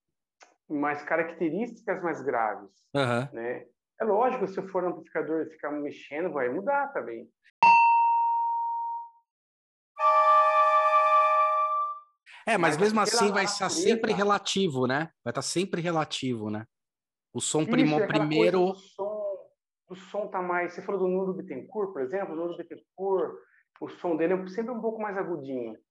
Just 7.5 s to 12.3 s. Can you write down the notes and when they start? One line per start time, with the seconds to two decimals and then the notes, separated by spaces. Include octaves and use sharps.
7.63 A#5
9.99 D#5 G#5 A5 D6